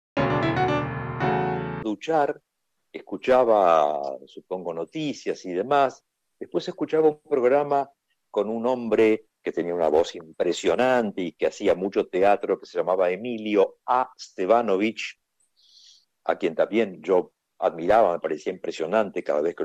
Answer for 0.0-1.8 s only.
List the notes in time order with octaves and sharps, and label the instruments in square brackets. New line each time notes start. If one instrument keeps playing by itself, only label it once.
[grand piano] E1 D2 C#3 F#3 C#4
D4
E4
F#4
D4
E2 C#3 F#3 A3 F#4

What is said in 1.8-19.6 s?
duchar, escuchaba, supongo, noticias y demás. Después escuchaba un programa con un hombre que tenía una voz impresionante y que hacía mucho teatro, que se llamaba Emilio A. Stevanovich, a quien también yo admiraba, me parecía impresionante cada vez que